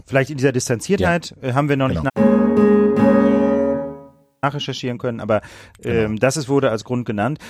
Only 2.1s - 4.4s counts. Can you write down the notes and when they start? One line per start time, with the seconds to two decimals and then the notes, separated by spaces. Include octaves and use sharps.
2.16 D#2 C#3 G#3
2.57 G#3
2.96 D#2 C#3 G#3